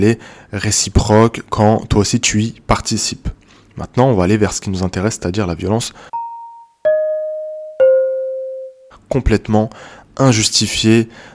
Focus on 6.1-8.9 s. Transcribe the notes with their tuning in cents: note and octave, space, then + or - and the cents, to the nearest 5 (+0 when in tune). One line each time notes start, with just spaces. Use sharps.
A#5 -5
D#5 -5
C5 +5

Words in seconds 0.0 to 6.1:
est réciproque, quand toi aussi tu y participes. Maintenant, on va aller vers ce qui nous intéresse, c'est-à-dire la violence